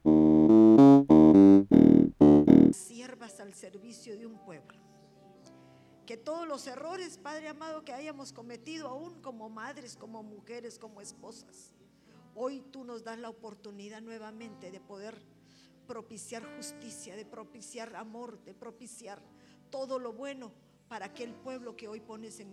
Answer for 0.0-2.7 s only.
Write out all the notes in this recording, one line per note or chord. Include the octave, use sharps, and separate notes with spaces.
D#2
A2
C#3
D#2
G2
D#1
D2
D#1